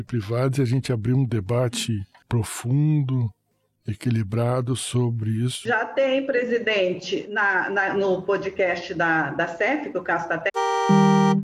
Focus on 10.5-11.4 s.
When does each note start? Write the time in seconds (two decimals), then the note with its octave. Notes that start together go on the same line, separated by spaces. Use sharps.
10.55 G4 A#4
10.89 D#3 G3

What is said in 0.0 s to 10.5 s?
privadas e a gente abrir um debate profundo, equilibrado sobre isso. Já tem, presidente, na, na no podcast da, da CEF, que o Cássio está até